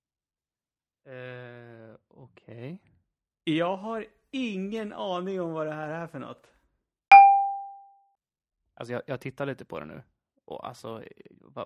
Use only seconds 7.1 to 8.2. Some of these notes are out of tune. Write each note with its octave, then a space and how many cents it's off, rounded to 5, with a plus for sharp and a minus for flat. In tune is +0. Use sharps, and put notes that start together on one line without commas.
G5 +20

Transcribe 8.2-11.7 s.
Alltså jag, jag tittar lite på det nu. Och alltså, va?